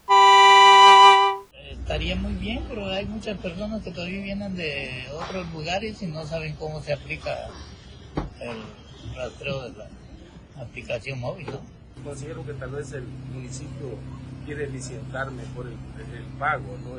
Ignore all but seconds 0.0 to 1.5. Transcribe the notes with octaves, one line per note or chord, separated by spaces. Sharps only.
G4 B5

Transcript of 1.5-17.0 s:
Estaría muy bien, pero hay muchas personas que todavía vienen de otros lugares y no saben cómo se aplica el rastreo de la aplicación móvil. ¿no? Considero que tal vez el municipio quiere eficientar mejor el, pago, ¿no?